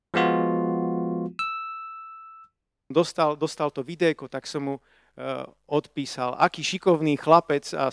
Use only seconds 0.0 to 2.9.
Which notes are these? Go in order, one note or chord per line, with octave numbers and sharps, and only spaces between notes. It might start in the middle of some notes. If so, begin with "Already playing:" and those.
F3 G#3 B3 F4 F#4
E6